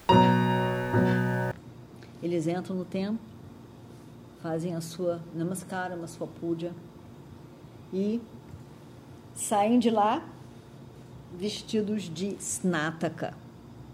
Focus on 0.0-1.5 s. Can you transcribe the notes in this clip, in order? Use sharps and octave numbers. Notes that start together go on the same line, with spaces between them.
B2 F#3 A#5
B2 F#3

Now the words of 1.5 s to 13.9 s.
Eles entram no templo, fazem a sua namaskara, a sua puja e saem de lá vestidos de snataka.